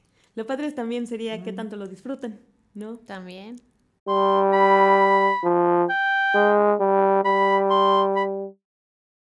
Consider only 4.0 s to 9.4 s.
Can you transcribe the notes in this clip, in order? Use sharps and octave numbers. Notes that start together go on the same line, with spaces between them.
G3 C6
B5
F3
G5
G#3
G3
G3 B5
C6
B5